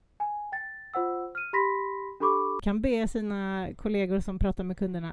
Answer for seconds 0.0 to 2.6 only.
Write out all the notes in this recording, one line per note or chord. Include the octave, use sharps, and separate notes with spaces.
G#5
G5 A6
F4 C5 F#5 E6
F6 D#7
G4 B5 C6 A#6 B6
D4 G4 A4 B5 C#6 D6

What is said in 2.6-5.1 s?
kan be sina kollegor som pratar med kunderna